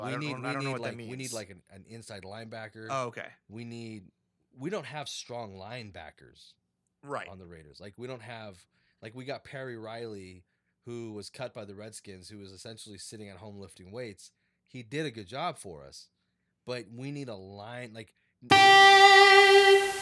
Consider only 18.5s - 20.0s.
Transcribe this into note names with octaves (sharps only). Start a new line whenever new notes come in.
G4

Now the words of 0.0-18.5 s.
I we don't, need, know, I don't know what like that means. we need like an, an inside linebacker. Oh, okay. We need we don't have strong linebackers Right. on the Raiders. Like we don't have like we got Perry Riley who was cut by the Redskins who was essentially sitting at home lifting weights. He did a good job for us. But we need a line like